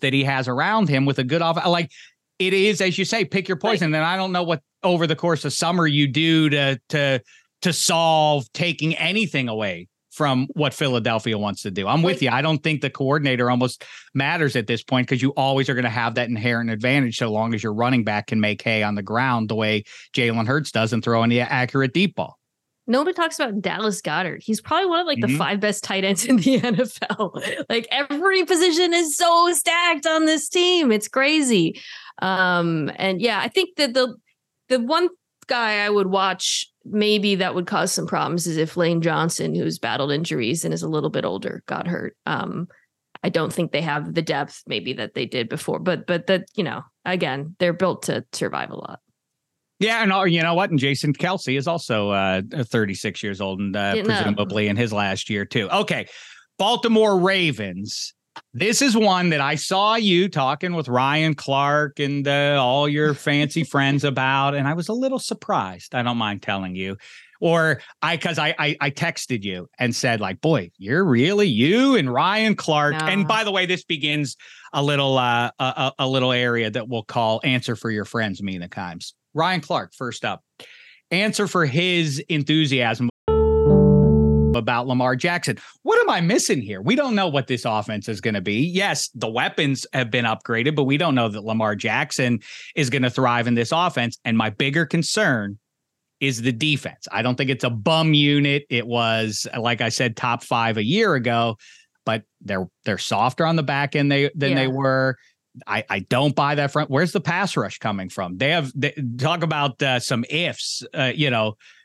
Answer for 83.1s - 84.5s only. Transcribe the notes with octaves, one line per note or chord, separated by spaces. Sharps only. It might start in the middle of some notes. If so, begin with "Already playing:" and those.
D2 A4
D3 G3
D2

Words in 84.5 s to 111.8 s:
about Lamar Jackson. What am I missing here? We don't know what this offense is going to be. Yes, the weapons have been upgraded, but we don't know that Lamar Jackson is going to thrive in this offense. And my bigger concern is the defense. I don't think it's a bum unit. It was, like I said, top five a year ago, but they're they're softer on the back end they than yeah. they were. I, I don't buy that front. Where's the pass rush coming from? They have they, talk about uh, some ifs. Uh, you know,